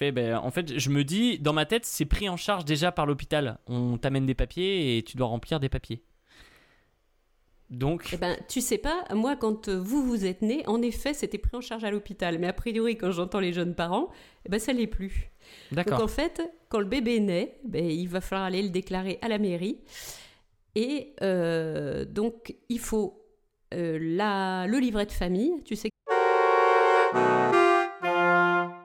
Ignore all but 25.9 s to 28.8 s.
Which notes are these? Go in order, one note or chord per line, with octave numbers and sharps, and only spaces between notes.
F#4 G4 A4 A#4 C5 C#5
B2 D#3 F#3 A3 D#4 F#4
F4 G4
F3 F4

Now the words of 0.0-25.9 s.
fais? Ben en fait je me dis dans ma tête c'est pris en charge déjà par l'hôpital. On t'amène des papiers et tu dois remplir des papiers. Donc Eh ben, tu sais pas, moi, quand vous vous êtes né, en effet, c'était pris en charge à l'hôpital. Mais a priori, quand j'entends les jeunes parents, eh ben, ça l'est plus. Donc en fait, quand le bébé naît, ben, il va falloir aller le déclarer à la mairie. Et euh, donc, il faut euh, la, le livret de famille. Tu sais